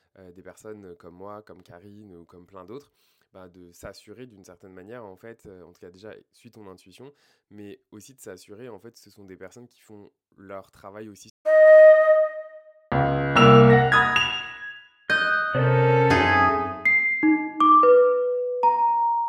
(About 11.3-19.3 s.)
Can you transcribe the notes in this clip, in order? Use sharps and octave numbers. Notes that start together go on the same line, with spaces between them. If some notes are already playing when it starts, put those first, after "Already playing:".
D#5
C#2
C2 A#3 E6 F7
F#5 A#6
B5 D#6 G#6
F7
D#5 F#6 G6
C3 C#4 A4 A#4 C5 D5
F#2 C4 D#4 G#4 E5 G#5
C7
D#4
D6
B4
A#5